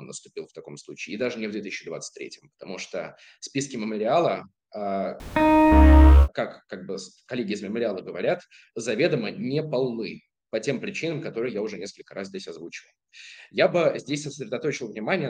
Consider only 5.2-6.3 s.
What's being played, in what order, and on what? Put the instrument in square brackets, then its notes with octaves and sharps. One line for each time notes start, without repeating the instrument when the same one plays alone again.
[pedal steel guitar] D#4
[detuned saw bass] C#2